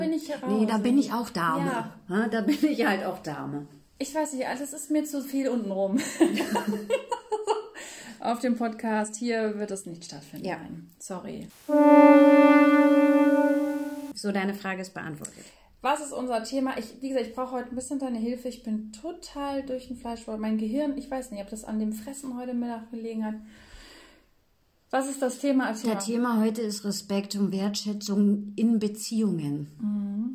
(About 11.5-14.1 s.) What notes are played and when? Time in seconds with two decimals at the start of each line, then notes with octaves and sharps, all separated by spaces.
11.70 C#4 D4